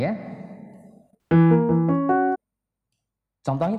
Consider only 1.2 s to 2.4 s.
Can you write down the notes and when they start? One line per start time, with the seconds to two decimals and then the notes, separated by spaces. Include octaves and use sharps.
1.31 E3
1.51 A#3
1.69 E3
1.88 C#4
2.09 F#4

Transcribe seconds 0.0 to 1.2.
ya